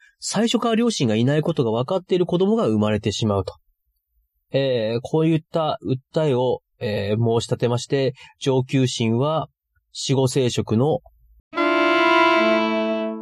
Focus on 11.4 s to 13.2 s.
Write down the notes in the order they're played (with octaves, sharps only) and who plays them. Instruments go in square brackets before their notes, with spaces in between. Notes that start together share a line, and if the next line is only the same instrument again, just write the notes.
[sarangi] D4 [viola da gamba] E4 [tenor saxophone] F4
[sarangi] B5
A3